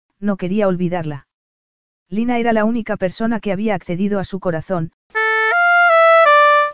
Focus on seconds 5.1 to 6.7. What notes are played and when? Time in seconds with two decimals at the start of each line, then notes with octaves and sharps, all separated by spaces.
5.15 A4
5.52 F5
5.90 E5
6.26 D5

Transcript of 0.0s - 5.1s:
no quería olvidarla. Lina era la única persona que había accedido a su corazón,